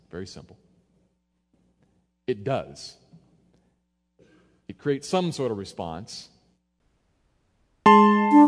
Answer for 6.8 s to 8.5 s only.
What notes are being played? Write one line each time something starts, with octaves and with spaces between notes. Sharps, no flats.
G#3 A5 C6
D4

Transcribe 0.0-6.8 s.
Very simple. It does. It creates some sort of response.